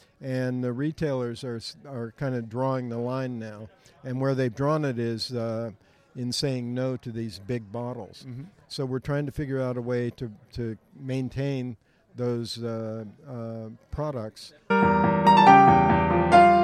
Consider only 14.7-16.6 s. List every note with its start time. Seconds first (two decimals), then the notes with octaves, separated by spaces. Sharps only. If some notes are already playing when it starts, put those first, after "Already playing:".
Already playing: G3 A#4 A#5
14.82 E2
15.03 E2
15.25 G3 A#5
15.37 A5
15.47 C#3 G4 G5
15.67 E2
15.89 E2
16.10 F3
16.32 G3 F4 F5